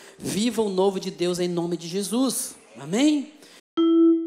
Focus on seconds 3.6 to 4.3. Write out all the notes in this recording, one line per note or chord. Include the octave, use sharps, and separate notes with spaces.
E4